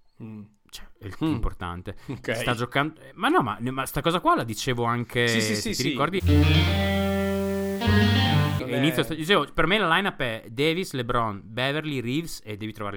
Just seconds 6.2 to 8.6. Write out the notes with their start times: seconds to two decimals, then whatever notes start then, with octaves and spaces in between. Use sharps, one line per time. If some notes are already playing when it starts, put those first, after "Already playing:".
Already playing: F2
6.28 D3
6.42 D#3
6.54 F3
6.67 G3
7.81 A#3
7.87 G2 G#3
8.02 A#3
8.16 C4
8.26 D#3
8.30 D3